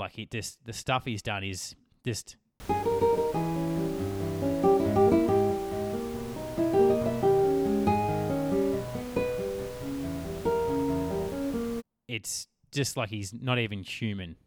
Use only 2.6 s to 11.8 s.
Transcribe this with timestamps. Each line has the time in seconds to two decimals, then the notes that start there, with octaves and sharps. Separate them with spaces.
2.69 G2 G#4
2.85 A#4
2.91 G3
3.01 A#4
3.12 D#4
3.17 A#4
3.34 E3 G#4
3.55 C#4
3.77 G3
3.99 G2
4.20 E3
4.42 C#4
4.63 G3 G4
4.80 E4
4.85 G#2
4.96 G4
5.06 A#3
5.12 E4
5.28 G#2 G4
5.50 G3
5.71 G#2
5.93 A#3
6.14 B2
6.36 D#4
6.57 B2 E4
6.73 G4
6.79 A#3
6.90 D#5
7.00 B2
7.06 E5
7.22 D#3 G4
7.43 C#4
7.65 G#3
7.87 G#2 G#4
8.08 D#3
8.29 C#4
8.51 G3
8.72 B2
8.95 B3
9.16 B2 B4
9.38 G3
9.59 B2
9.81 C#3
10.02 E2
10.24 G3
10.45 E2 A#4
10.67 C#3
10.88 E2
11.10 G3
11.32 C#4
11.53 A#3